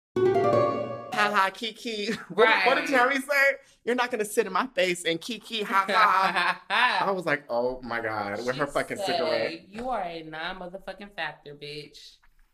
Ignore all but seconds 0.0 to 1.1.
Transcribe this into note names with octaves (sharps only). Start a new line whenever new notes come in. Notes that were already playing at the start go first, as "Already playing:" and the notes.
F#4
G4
F5
D5
C#5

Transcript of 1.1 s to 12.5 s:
ha ha kiki. What, what did Right. Say? You're not gonna sit in my face and kiki ha ha. I was like, oh my god, with her fucking said, cigarette. You are a non motherfucking factor, bitch.